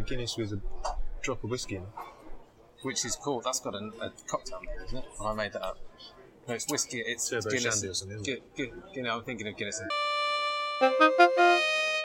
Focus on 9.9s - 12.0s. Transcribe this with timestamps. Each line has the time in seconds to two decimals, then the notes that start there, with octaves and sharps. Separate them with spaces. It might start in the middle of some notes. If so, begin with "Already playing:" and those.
Already playing: D5
10.82 C4 C5
11.00 D#4
11.19 F4
11.38 F4 D#5